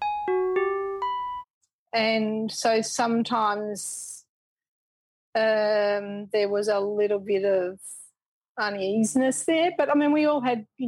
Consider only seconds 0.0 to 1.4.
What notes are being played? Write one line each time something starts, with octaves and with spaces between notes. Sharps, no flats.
G#5
F#4
G4
B5